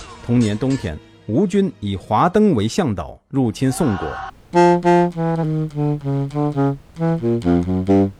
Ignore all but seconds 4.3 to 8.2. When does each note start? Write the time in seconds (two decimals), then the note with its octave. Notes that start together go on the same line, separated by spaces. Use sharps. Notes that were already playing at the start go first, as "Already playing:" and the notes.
4.55 F3
4.85 F3
5.15 E3
5.36 E3
5.44 D#3
5.73 D3
6.03 C#3
6.33 D3
6.55 C#3
6.99 E3
7.21 A#2
7.44 F2
7.65 F#2
7.88 G2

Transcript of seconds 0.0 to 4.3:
同年冬天，吴军以华登为向导入侵宋国，